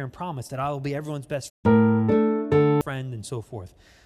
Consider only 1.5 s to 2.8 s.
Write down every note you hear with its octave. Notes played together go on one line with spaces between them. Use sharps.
A2 A#4
A3 D4 A4
D3 A4